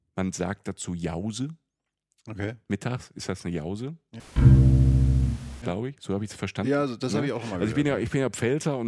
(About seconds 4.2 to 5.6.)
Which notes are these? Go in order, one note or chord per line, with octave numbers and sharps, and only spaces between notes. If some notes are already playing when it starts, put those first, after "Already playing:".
C2 A#2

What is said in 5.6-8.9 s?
glaube ich. So habe ich es verstanden. Ja, das habe ich auch immer Also ich bin ja, ich bin ja Pfälzer und